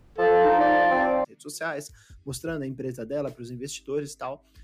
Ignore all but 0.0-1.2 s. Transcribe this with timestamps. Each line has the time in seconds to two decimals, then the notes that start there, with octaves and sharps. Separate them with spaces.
0.18 F3 A4
0.44 D#4
0.60 D5
0.91 C4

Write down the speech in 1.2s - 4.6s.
redes sociais, mostrando a empresa dela para os investidores e tal,